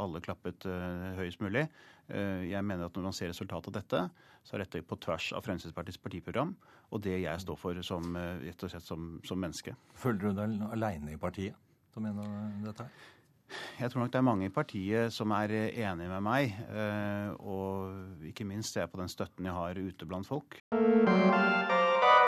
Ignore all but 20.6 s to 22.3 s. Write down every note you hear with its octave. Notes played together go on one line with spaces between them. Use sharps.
A3 A#3
F#3 G3 G5 C6
F5 A5
C5 A#5 D6
B4 D5 D#5 F#5 B5 D6